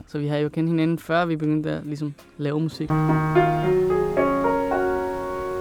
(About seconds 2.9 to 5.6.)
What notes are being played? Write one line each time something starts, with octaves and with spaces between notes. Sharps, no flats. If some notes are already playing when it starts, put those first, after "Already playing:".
Already playing: D#3
D#3
F4
F#3
G#4
C#4
A#4
F#4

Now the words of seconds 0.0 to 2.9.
Så vi har jo kendt hinanden, før vi begyndte at ligesom, lave musik.